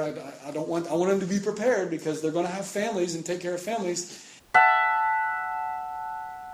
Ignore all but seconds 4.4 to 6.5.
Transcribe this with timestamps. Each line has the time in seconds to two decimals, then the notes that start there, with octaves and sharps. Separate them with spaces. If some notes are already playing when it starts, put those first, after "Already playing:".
4.54 E5 F#5 A5